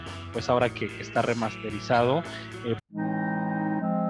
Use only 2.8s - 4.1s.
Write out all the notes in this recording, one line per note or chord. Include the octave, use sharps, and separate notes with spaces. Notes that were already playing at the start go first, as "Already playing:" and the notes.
A2 E3 G#3 C4 D#4
F3 G#3 C4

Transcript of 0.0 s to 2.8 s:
pues ahora que, está remasterizado, eh,